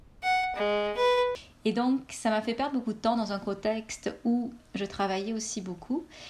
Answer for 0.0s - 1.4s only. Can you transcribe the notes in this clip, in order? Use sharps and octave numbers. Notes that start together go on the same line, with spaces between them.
F#5
G#3
B4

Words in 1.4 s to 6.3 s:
Et donc ça m'a fait perdre beaucoup de temps dans un contexte où je travaillais aussi beaucoup.